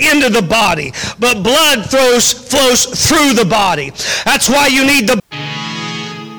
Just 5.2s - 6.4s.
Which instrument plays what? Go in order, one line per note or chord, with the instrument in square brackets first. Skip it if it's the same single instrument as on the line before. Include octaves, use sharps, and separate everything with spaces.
[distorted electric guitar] B2 [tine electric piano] D3 D4 [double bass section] E3 A3 [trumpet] G#4